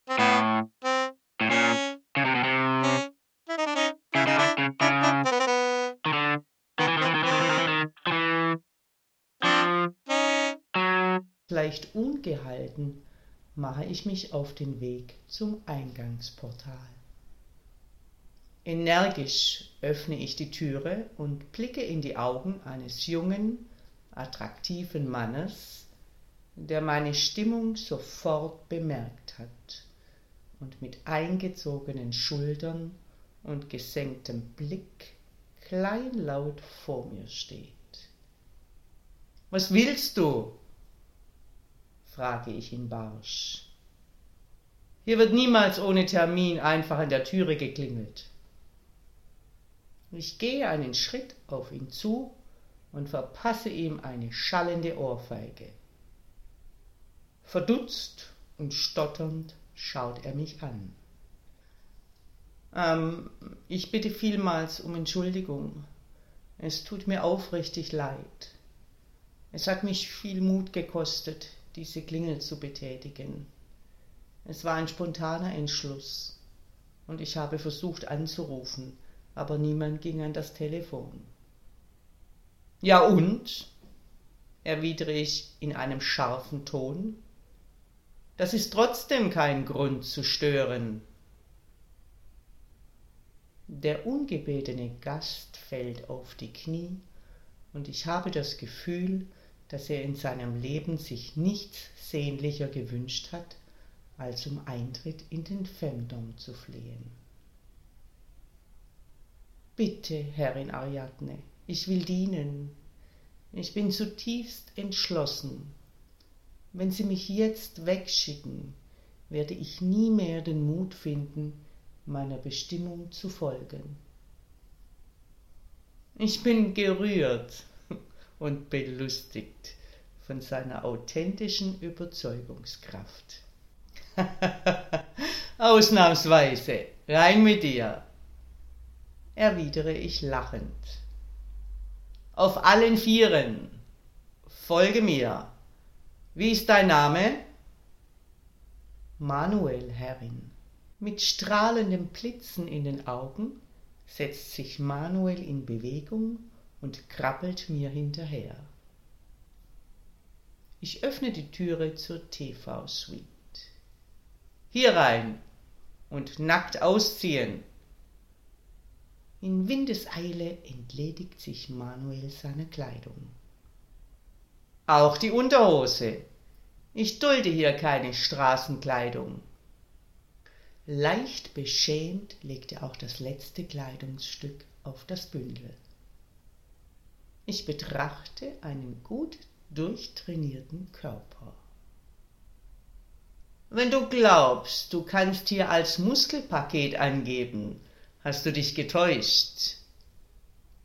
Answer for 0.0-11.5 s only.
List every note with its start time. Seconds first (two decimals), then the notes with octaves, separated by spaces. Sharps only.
0.09 C4
0.18 A2 B3
0.85 C4
1.41 A2
1.50 A#2 C#4
2.16 C#3
2.25 C3
2.35 B2
2.44 C3
2.83 C#4
3.49 E4
3.58 D#4
3.66 D4
3.75 C#4 D#4
4.15 C#3 E4
4.26 C#3 D#4
4.36 D3 D4 E4
4.58 C#3
4.81 C#3 D4 E4
5.02 D4 E4
5.25 C4
5.32 B3
5.40 C4
5.47 B3
6.06 D#3
6.13 D3
6.79 D#3 B3
6.88 E3
6.97 D#3
7.01 C4
7.06 E3
7.15 D#3
7.23 E3 C4
7.32 D#3
7.41 E3
7.50 D#3
7.59 E3
7.68 D#3
8.07 F3
8.12 E3
9.43 F3 C4 D4
10.09 C#4 D#4
10.75 F#3